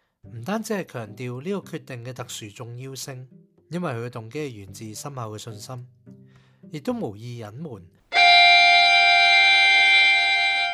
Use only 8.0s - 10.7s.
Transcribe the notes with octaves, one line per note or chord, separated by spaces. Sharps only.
F5 G5